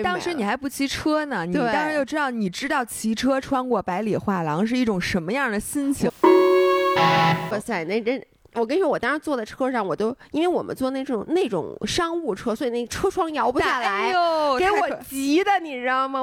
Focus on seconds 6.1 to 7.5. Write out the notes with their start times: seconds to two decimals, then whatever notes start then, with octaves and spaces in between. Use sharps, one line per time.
6.24 E4 F#4 C#5
6.96 C#2 E3